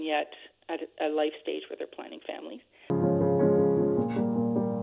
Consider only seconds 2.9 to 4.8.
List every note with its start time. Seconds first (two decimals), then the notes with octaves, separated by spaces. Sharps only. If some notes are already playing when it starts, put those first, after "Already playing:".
Already playing: C#3 F3 G#3 C#4
3.01 F3 G#3 C#4
3.21 C#3
3.39 F3 G#3 C#4
3.58 C#3
3.77 F3 G#3 C#4
3.97 A#2
4.16 G3 A#3
4.36 A#2
4.56 G3 A#3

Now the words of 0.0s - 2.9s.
yet at a- life stage where they're planning families